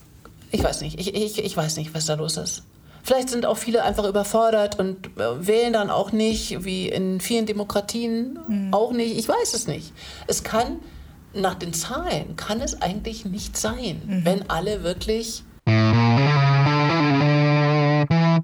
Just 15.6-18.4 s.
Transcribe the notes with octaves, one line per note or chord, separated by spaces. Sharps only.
A2
A#2
C#3
D3
C#3
D3
E3
D3
C#3
D3
E3